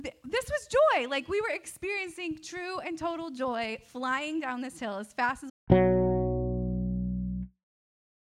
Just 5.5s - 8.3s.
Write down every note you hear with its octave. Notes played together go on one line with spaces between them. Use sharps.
B1 F#3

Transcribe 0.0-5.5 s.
this was joy. Like we were experiencing true and total joy flying down this hill as fast as